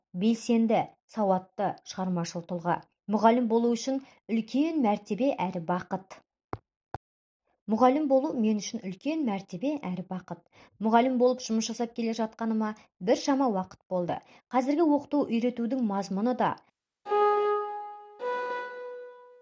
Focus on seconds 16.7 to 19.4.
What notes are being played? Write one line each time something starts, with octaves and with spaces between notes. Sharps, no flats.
G#4
B4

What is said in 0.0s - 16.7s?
белсенді сауатты шығармашыл тұлға. Мұғалім болу үшін үлкен мәртебе әрі бақыт. Мұғалім болу мен үшін үлкен мәртебе әрі бақыт. Мұғалім болып жұмыс жасап келе жатқаныма біршама уақыт болды. Қазіргі оқыту үйретудің мазмұны да